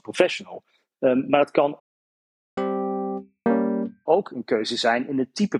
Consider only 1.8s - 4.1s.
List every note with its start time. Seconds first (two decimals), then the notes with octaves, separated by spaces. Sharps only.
2.57 G3 C4 G4
3.46 G3 A#3 C#4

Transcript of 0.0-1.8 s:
professional. Um, maar het kan